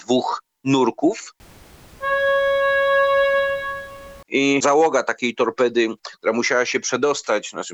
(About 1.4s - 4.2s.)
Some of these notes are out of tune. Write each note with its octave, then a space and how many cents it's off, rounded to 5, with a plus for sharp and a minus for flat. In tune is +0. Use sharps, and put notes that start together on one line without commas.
C#5 -5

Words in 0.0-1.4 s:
dwóch nurków